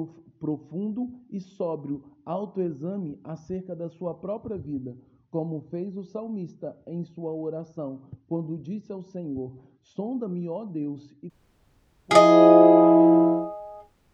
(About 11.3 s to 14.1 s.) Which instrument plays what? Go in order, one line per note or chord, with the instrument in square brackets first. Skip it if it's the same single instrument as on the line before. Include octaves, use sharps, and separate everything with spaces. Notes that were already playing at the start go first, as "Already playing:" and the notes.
[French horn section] F3 E4 [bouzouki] G#4 D#5